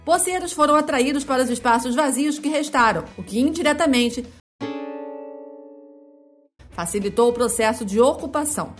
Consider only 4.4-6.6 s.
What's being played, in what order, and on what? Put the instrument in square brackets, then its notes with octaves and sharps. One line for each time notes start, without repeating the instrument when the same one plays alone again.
[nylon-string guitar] C#4 D4 G#4 A4